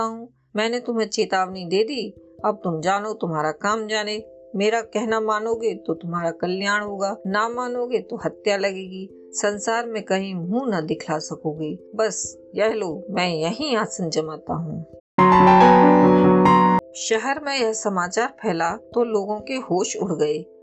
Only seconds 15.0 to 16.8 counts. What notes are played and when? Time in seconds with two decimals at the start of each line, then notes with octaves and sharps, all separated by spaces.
15.18 F#3 A#5 C6
15.32 A5 B5
15.40 F#3
15.47 G5 A5
15.60 B3 G#5 A#5
15.82 D4
16.03 F#3
16.24 F#3
16.45 F#3 A#5 C6